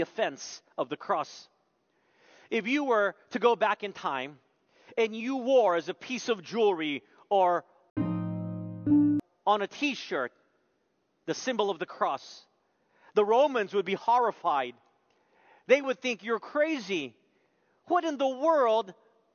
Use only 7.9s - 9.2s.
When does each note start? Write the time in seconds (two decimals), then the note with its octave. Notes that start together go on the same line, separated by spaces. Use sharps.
7.97 A2 F3 C4 D#4
8.86 A2 F3 D4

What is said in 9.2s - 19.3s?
on a t shirt the symbol of the cross, the Romans would be horrified. They would think you're crazy. What in the world